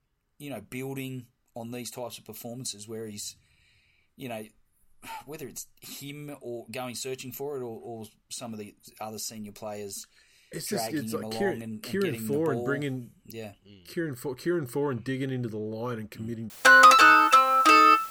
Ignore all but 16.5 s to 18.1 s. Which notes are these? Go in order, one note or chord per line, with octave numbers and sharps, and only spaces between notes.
C4 F#6
D#6
E6
D#4 A4 F#6
C4 E6
D#4 A4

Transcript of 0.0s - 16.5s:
you know, building on these types of performances where he's, you know, whether it's him or going searching for it, or, or some of the other senior players It's just dragging it's like Kieran, and, and Kieran getting the Four and bringing Yeah, Kieran Foran, Kieran Foran and digging into the line and committing mm.